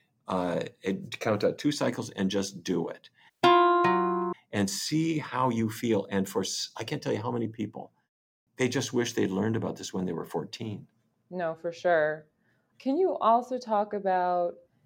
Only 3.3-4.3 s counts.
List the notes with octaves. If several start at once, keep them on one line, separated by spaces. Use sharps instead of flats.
E4 F4
F#3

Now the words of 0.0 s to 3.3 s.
uh, count out two cycles and just do it